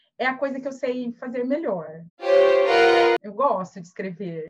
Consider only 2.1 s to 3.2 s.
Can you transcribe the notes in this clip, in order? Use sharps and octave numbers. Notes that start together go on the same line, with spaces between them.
F4 G4 C5 C#5
F4 A#4 B4 D#5 F#5 A#5